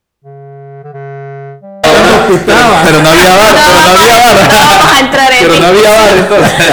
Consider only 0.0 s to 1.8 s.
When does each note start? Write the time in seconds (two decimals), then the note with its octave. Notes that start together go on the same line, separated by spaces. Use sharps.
0.24 C#3
0.84 D3
0.94 C#3
1.63 G3